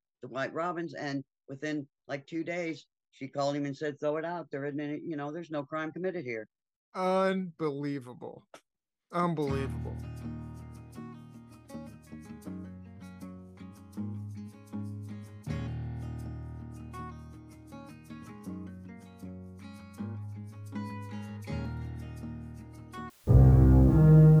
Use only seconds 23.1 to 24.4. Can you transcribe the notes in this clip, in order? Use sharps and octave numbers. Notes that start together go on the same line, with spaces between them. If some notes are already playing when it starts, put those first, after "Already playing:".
C2
D#3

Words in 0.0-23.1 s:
Dwight Robbins. And within like two days, she called him and said, throw it out. There, admitted, you know, there's no crime committed here. Unbelievable. Unbelievable.